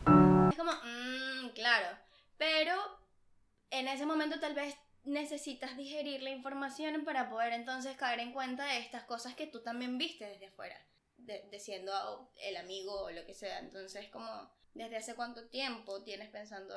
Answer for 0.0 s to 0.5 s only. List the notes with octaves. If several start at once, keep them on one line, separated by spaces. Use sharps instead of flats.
D2 D3 F#3 E6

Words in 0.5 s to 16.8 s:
es como, mmm, claro, pero en ese momento tal vez necesitas digerir la información para poder entonces caer en cuenta de estas cosas que tú también viste desde afuera, de, siendo el amigo o lo que sea. Entonces, como, ¿desde hace cuánto tiempo tienes pensando